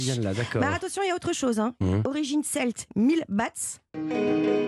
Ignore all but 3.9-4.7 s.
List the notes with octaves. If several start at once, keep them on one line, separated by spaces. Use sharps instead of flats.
D#3
G#3 B3
D#3
G#3 B3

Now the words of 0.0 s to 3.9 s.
vient de là, d'accord. Mais attention, il y a autre chose. Hein. Mhm. Origine celte, 1000 bats.